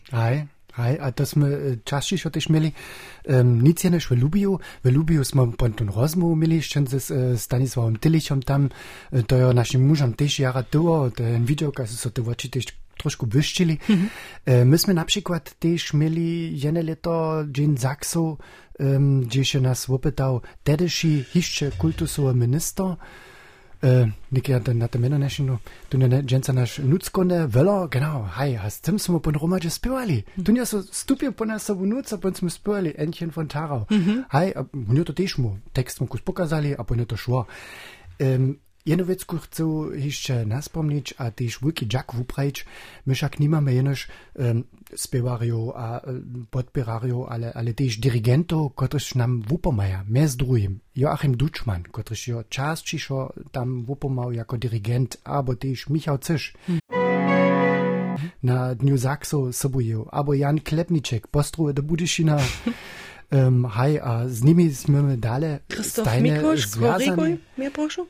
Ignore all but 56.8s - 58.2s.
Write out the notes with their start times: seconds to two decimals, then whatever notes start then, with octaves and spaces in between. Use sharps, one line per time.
56.92 C#3 F#3 B3 B4
57.27 C#5
57.60 B4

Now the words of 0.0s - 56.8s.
Aj, aj, a to sme e, častišo też mieli, um, nic jenež v Lubiu, v Lubiu sme ponton rozmovu mieli ešte s uh, Stanisłavom Tylichom tam, e, to je našim mužom też jara było, to je widział, kad so te oči też trošku wyszczyli. E, my sme napríklad też mieli jedne leto Jane Saxo, um, gdzie się nas opytał tedyszy jeszcze kultusowy minister, Äh, Niki hat na tem nešinu, tu ne dženca naš nuckone, velo, genau, hej, a s tem smo pon romađe spevali. Tu nje so stupio po nas sobu nuca, pon smo spevali Entchen von Tarau. Hej, a nje to tež mu, tekst smo kus pokazali, a to šlo. Jednu vec, ku chcę jeszcze naspomnieć, a też wielki Jack wuprać, my však nimamy jenoż um, a um, podpierario, ale, ale też dirigento, któryś nam wupomaja, bez drugim. Joachim Dutschmann, któryś jo czasciszo tam wupomał jako dirigent, albo też Michał Cysz